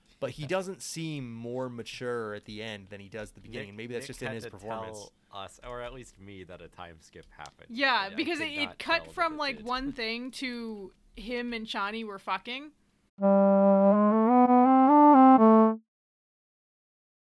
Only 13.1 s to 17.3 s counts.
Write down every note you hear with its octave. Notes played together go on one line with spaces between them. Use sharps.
G3
G#3
A3
B3
B3
C4
D4
C4
A3